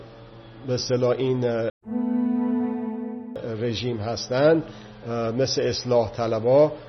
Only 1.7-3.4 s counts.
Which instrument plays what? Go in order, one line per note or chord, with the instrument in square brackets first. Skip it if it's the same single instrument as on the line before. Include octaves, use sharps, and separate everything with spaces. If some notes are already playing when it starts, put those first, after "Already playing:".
[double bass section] A3 B3